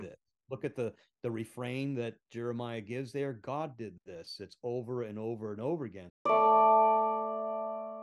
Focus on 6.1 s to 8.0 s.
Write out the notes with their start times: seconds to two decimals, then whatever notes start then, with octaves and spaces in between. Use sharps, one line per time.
6.25 A3 D5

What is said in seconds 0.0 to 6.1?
this. Look at the the refrain that jeremiah gives there. God did this. It's over and over and over again.